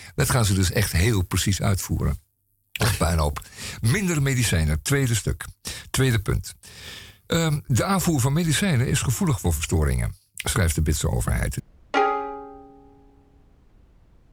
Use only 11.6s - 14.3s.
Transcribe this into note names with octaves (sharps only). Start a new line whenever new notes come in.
C#4 G4 G#4